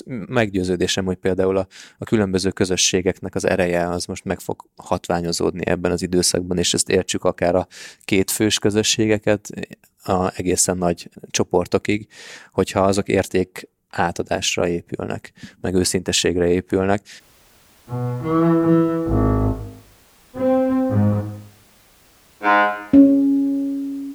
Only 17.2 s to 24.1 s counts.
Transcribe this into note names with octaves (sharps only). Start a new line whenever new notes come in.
B2
E3
E3
G#1
C4
G#2
G#2
C#4